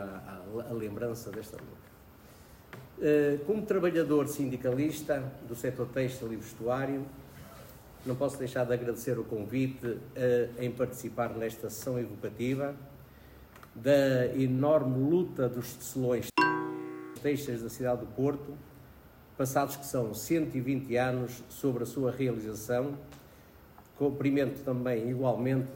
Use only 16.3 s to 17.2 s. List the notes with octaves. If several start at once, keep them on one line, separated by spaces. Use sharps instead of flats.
B2 D#3 B5 C#6 G6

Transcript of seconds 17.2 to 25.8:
têxteis da cidade do Porto, passados que são 120 anos sobre a sua realização. Cumprimento também igualmente